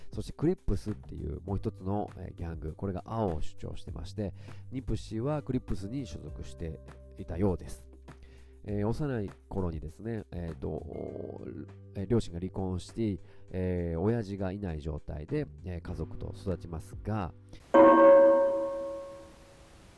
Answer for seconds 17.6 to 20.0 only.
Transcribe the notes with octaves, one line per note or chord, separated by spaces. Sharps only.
E4 G4 C#5